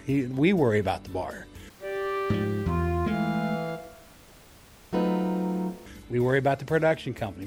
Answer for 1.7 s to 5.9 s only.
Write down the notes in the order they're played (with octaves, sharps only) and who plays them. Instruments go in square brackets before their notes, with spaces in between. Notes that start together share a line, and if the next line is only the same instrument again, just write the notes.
[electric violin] G4 [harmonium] D5
[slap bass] G#2 F3
[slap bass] E2 [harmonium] F4
[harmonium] E3 [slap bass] G#3 A3 [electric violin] F5
[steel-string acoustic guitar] F#3 A3 C4 D#4 F4 B4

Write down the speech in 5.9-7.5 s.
We worry about the production company.